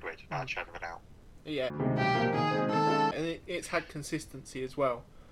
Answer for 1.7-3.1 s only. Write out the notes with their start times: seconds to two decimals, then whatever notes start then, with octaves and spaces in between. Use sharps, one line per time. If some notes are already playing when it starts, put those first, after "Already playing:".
Already playing: D2
1.79 C3 D#3 G#3
1.97 B1 G4
2.15 A#2 F3 A#3
2.33 D#3 G#4
2.51 G#3 C4
2.69 D#3 A4
2.87 G#3 C#4 F4